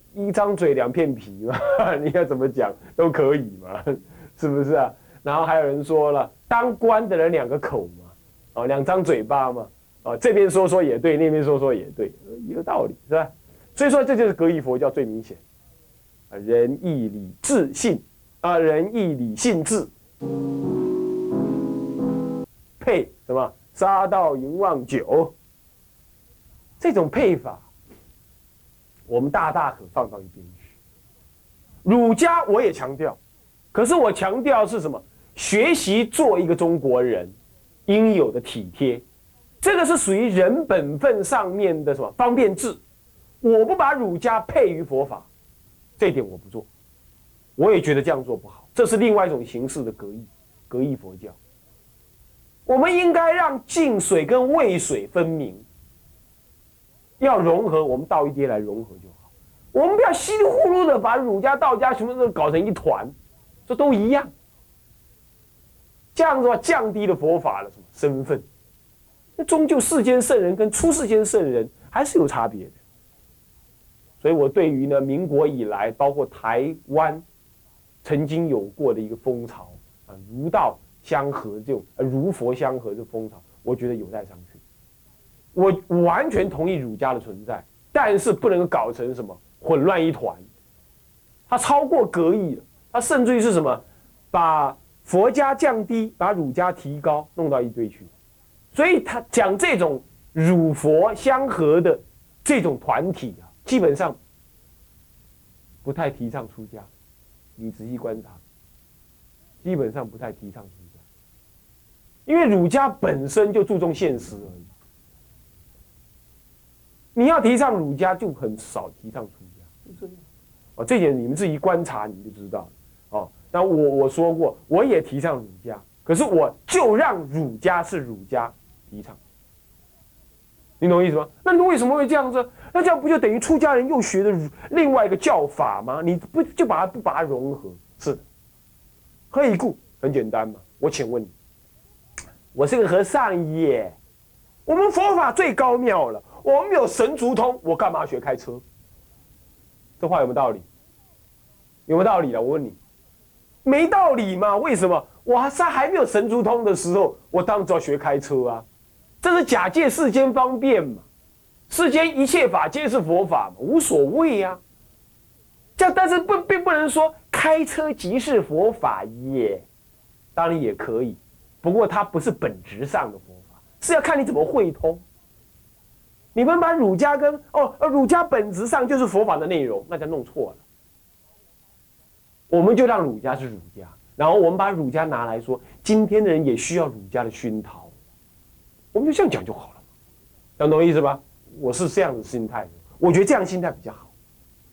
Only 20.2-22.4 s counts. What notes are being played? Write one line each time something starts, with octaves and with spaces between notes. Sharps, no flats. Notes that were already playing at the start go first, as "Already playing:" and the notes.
Already playing: C#3 E3 G3 A#3 C#4
F#3 A3 C4 D#4
C3 E3 G#3 C#4 E4
E3 G#3 C4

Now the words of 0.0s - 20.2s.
一张嘴两片皮嘛，你要怎么讲都可以嘛，是不是啊？然后还有人说了。当官的人两个口嘛，哦，两张嘴巴嘛，哦，这边说说也对，那边说说也对，一个道理是吧？所以说这就是格义佛教最明显，仁义礼智信，啊，仁义礼信智，